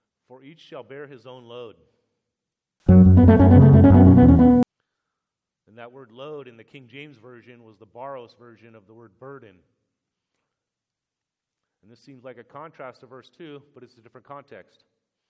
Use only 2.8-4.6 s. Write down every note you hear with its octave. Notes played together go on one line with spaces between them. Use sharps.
F#2 F#3
F#2
B3
F#2
A3
F#2 C#4
B3
C#3
A3
F#2 A3
C#4
F#2 B3
B2 C#4
B3
E2
C#4
B3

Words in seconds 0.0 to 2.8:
For each shall bear his own load.